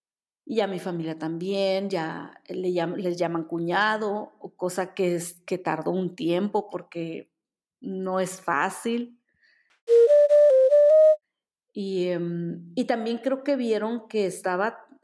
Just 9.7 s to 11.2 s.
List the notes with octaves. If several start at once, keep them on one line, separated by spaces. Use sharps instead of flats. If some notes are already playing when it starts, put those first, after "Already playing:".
A#4
D5
D5
C5
D5
D#5